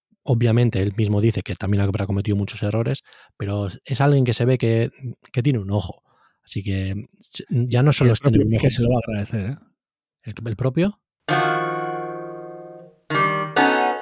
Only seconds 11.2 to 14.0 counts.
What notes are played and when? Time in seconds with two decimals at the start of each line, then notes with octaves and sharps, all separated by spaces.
11.28 D#3 F3 F#4
13.10 D#3 G3
13.56 B3 C#4 D#4 F#4 A4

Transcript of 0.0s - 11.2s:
Obviamente, él mismo dice que también habrá cometido muchos errores, pero es alguien que se ve que, tiene un ojo. Así que ya no solo es tener un ojo. se lo va a agradecer, ¿eh? ¿El, propio?